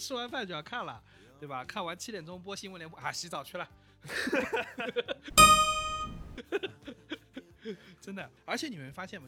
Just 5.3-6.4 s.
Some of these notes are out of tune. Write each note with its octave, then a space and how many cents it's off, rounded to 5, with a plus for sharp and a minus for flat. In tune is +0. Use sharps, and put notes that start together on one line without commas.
D#5 +0 D#6 -15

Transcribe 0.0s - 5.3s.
吃完饭就要看了，对吧？看完七点钟播新闻联播啊，洗澡去了。